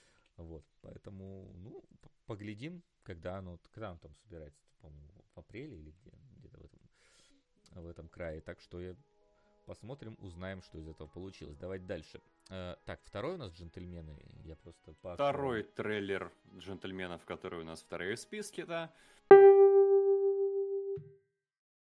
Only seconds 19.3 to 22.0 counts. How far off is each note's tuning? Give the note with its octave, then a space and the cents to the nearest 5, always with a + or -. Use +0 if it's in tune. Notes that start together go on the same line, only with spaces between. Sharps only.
G4 +10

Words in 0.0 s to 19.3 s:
Вот, поэтому, ну, поглядим, когда оно, когда оно там собирается, по-моему, в апреле или где, где-то в этом, в этом крае. Так что я посмотрим, узнаем, что из этого получилось. Давайте дальше. Э, так, второй у нас джентльмены. Я просто по Второй трейлер джентльменов, который у нас вторые в списке, да.